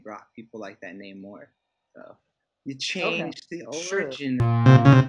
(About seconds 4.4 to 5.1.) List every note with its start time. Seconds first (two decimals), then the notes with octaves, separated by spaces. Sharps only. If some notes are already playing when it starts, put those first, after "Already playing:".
Already playing: A#2
4.66 C3
4.85 C#3
4.92 C3